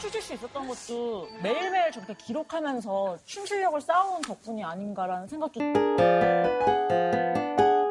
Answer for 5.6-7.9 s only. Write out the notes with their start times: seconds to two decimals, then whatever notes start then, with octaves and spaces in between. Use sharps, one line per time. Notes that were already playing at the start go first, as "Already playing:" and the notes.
Already playing: D4
5.75 G#4 A#4
5.98 F3 D5
6.21 B3 D5
6.44 D4 B4
6.61 G#5
6.67 G#4 F#5
6.90 F3
7.13 B3
7.35 D4
7.58 G#4 F#5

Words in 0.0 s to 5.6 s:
추실 수 있었던 것도 매일매일 저렇게 기록하면서 춤 실력을 쌓아온 덕분이 아닌가라는 생각도